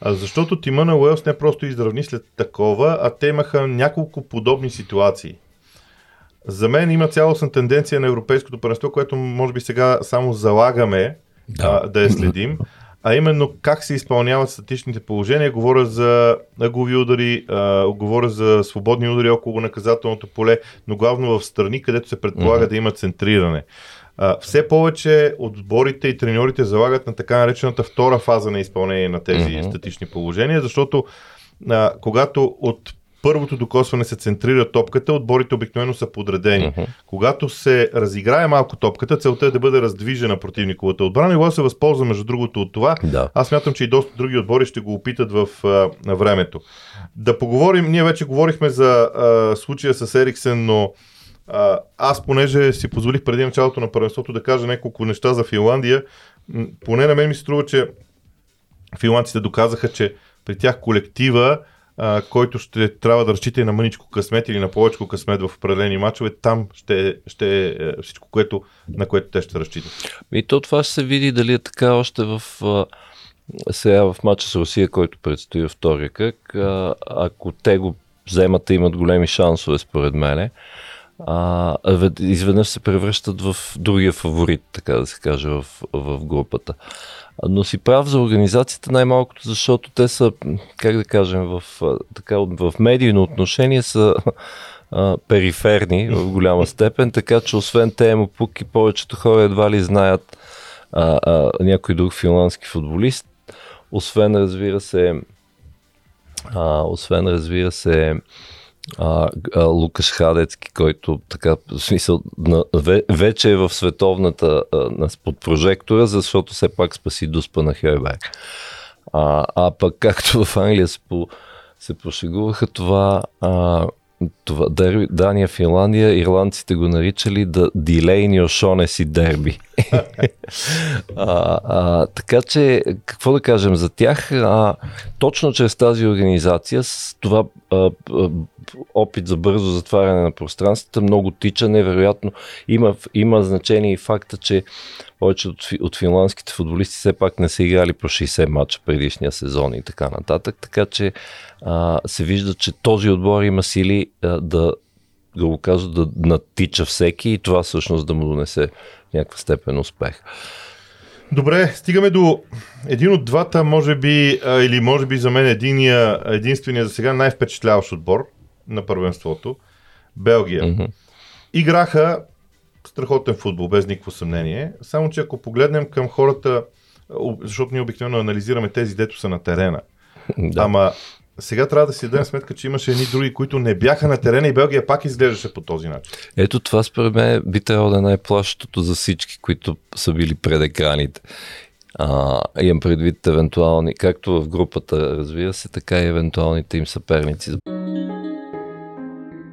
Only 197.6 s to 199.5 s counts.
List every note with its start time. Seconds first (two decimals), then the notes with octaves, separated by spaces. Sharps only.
197.66 F#3 D#4
197.87 D#4
197.95 C#4
198.09 G#4
198.24 D#4
198.53 E3 G#4
198.97 C4
199.32 E3